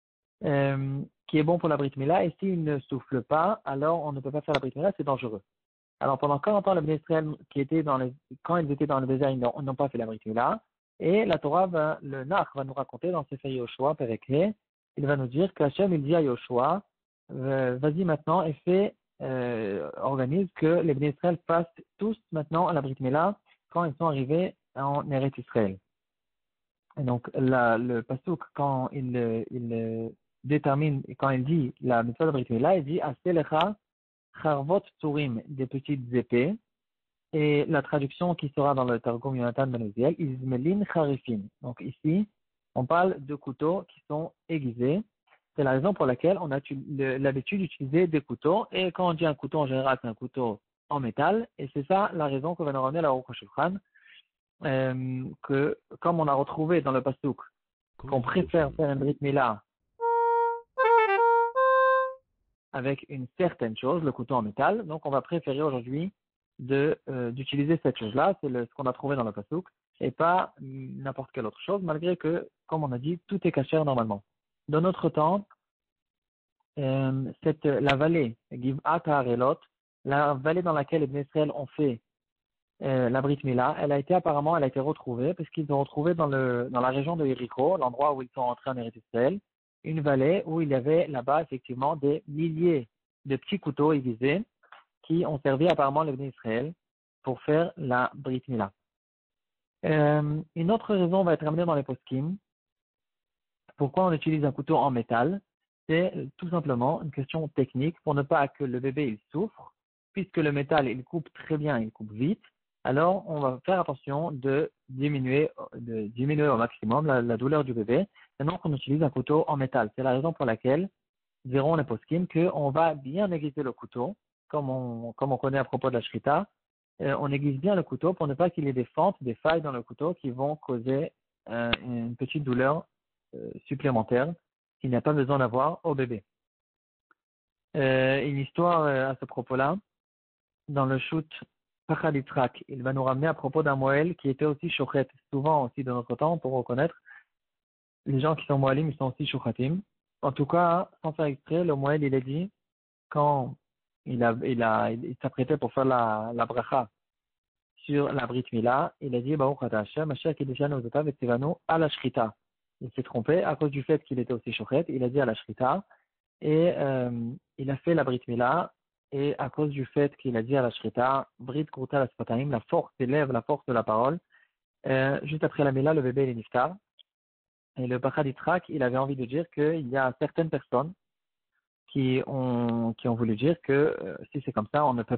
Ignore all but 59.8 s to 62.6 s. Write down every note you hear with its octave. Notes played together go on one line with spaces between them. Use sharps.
A#4
C5
A4
A#4
A4
G4
A#4
C5